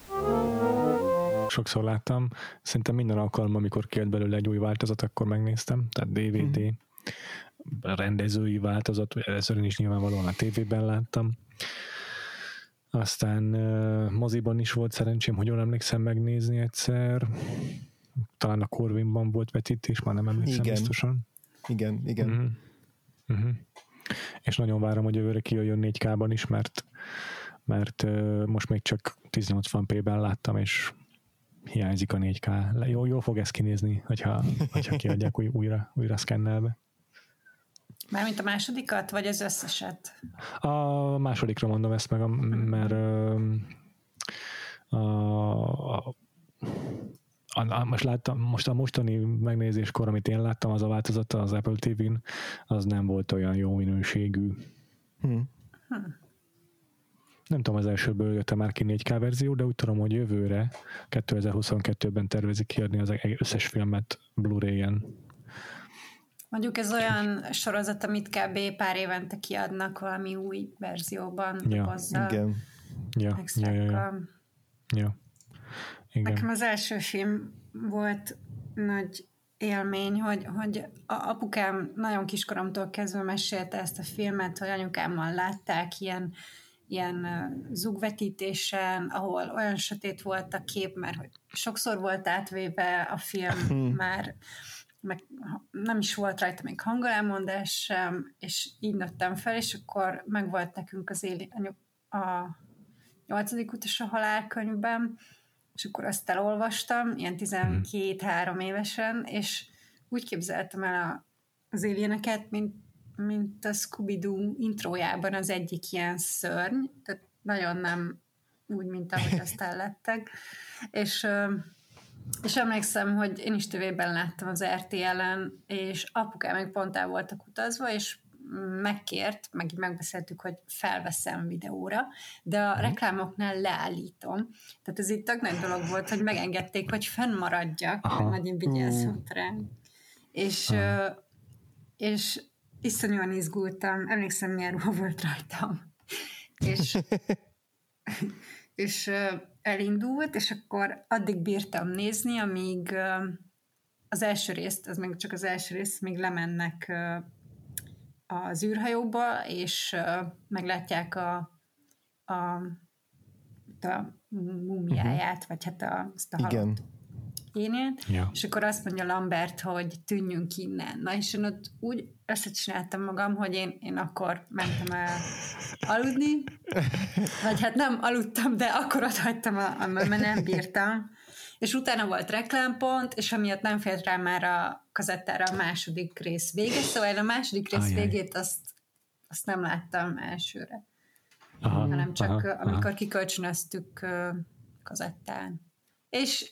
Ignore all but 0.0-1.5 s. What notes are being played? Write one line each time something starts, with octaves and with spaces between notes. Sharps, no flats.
D2 G4
G#4
A#3 A4
A2
B3 A#4
D#3 A#4
A4
F#2 A#4
C5
F3
A2